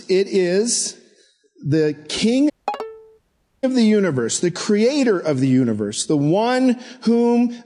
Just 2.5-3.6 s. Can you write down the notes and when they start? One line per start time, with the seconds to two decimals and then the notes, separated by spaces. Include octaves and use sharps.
2.68 G#5
2.74 C#5
2.80 A4